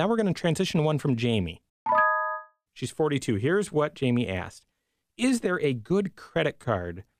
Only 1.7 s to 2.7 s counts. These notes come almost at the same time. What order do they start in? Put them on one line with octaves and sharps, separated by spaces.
A5 B5 D#5 D#6 G#6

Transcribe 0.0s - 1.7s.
now we're going to transition one from Jamie.